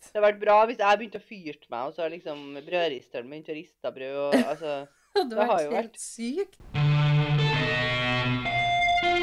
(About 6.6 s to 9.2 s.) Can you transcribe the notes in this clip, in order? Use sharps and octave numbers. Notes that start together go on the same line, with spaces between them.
D3
A4
B2 D#5
F5
F4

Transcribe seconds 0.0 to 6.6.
Det hadde vært bra hvis jeg begynte å fyrte meg, og så liksom brødristeren begynte å riste brød. Og, altså, Det har har jo vært vært- sykt.